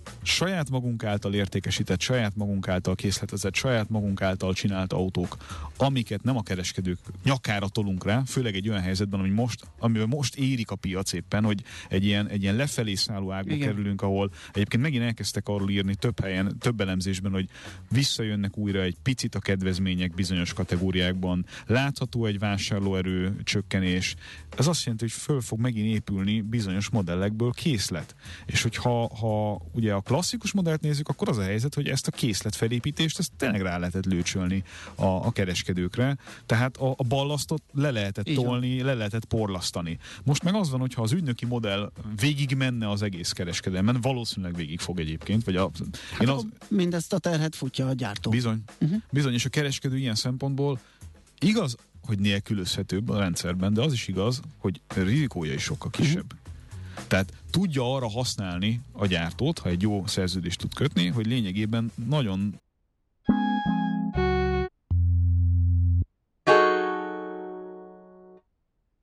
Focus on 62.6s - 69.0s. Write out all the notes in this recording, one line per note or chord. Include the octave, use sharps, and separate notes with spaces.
G#3 B3 C#4 G#5
F3 G#3 C4
C#2 F#3 F#4
F2
F#3 D#4 F#4 G#4 A4